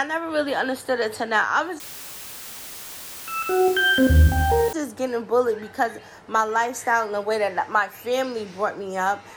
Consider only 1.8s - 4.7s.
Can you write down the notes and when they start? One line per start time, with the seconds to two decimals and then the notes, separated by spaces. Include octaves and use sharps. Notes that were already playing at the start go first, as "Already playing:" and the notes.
3.28 E6
3.49 F#4
3.76 G6
3.98 C4
4.09 D#2
4.32 G5
4.51 A#4